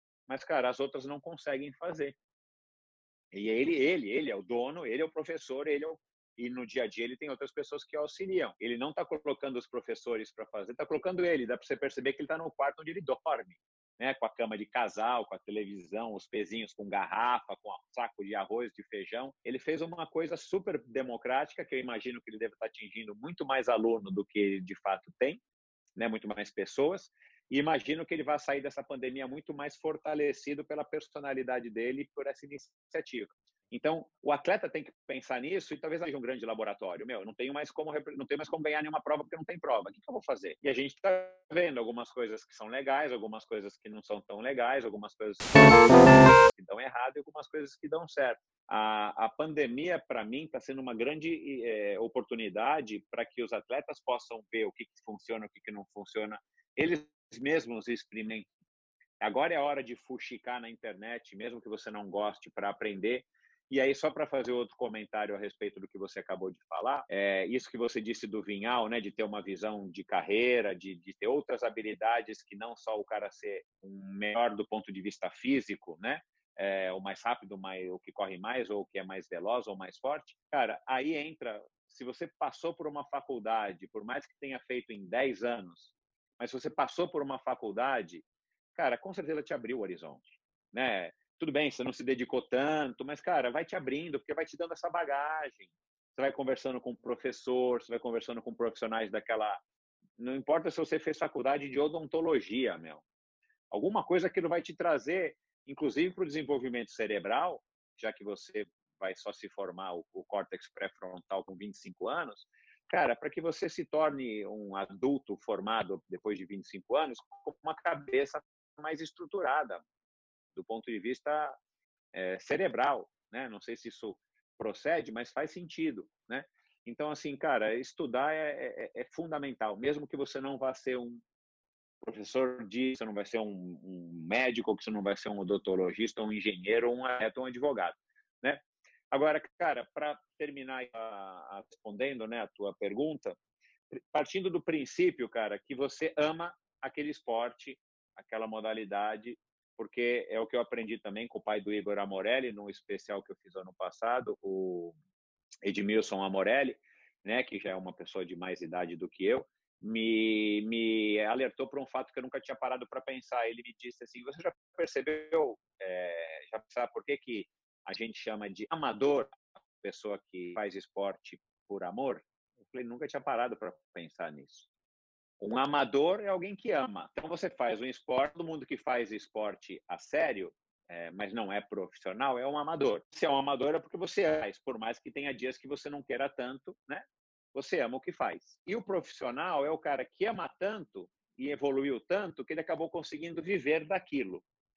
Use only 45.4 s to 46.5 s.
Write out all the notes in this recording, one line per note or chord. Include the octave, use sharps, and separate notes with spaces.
D2 C#3 A3 A5 C#6 C#7
A#3 F4 A4 C#7
C3 F3 B3
C#2 C3 A5
A#4 C5